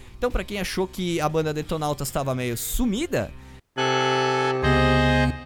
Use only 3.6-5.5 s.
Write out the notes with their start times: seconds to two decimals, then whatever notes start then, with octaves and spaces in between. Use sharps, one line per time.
3.77 C3 A4 G#5 F#6
4.63 C#2 C#3 B3 G#4 C5 D#5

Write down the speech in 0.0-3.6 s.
Então, pra quem achou que a banda Detonautas estava meio sumida,